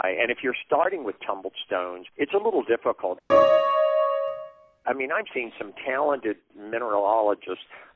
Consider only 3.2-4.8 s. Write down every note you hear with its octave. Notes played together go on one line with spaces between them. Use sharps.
C#5 D#5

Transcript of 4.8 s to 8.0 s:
I mean, I've seen some talented mineralogists